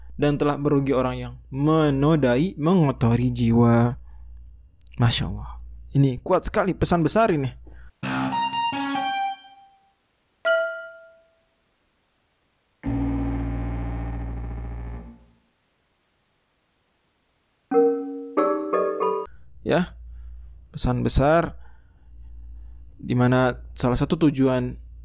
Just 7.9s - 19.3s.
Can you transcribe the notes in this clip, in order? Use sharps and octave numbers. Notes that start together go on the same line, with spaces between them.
C2
A#5
A#5
C#4
G5
E5 F6 F#7
A#1 C#4
C#4 A#4
D#4 G4 G#4 D5 C#6 E6
G4 A4 B4 D5 D#5
G4 A4 B5